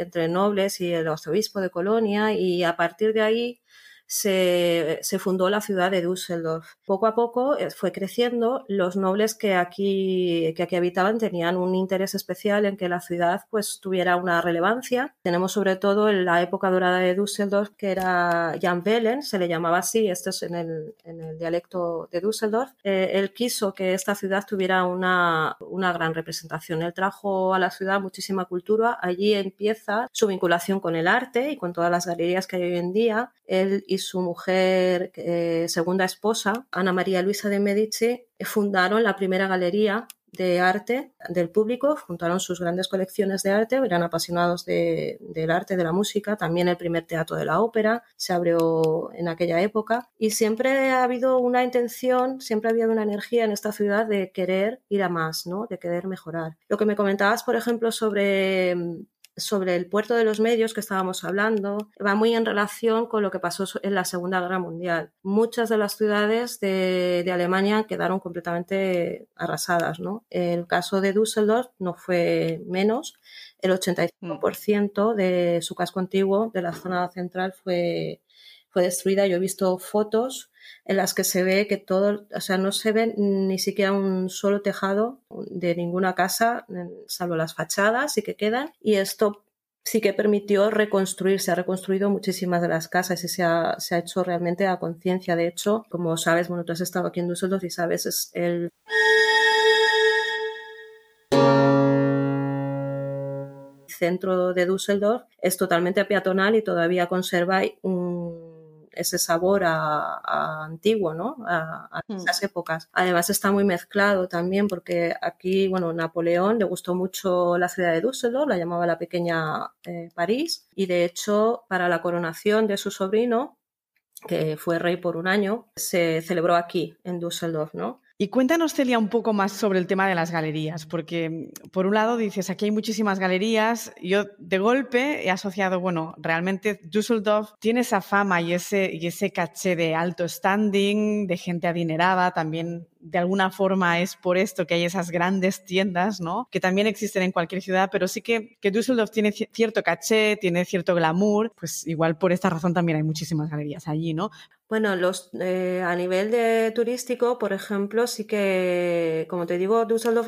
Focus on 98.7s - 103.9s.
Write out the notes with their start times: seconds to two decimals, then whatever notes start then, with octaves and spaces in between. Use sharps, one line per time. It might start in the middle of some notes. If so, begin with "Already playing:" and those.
98.91 A4 G#6 A#6
101.32 C#3 A#3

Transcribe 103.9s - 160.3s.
centro de Düsseldorf es totalmente peatonal y todavía conserva un ese sabor a, antiguo, ¿no? A, mm. esas épocas. Además está muy mezclado también porque aquí, bueno, Napoleón le gustó mucho la ciudad de Düsseldorf, la llamaba la pequeña eh, París y de hecho para la coronación de su sobrino, que fue rey por un año, se celebró aquí, en Düsseldorf, ¿no? Y cuéntanos, Celia, un poco más sobre el tema de las galerías, porque por un lado dices, aquí hay muchísimas galerías. Yo de golpe he asociado, bueno, realmente Düsseldorf tiene esa fama y ese, y ese caché de alto standing, de gente adinerada, también de alguna forma es por esto que hay esas grandes tiendas, ¿no? Que también existen en cualquier ciudad, pero sí que, que Düsseldorf tiene cierto caché, tiene cierto glamour, pues igual por esta razón también hay muchísimas galerías allí, ¿no? Bueno, los, eh, a nivel de turístico, por ejemplo, sí que, como te digo, Düsseldorf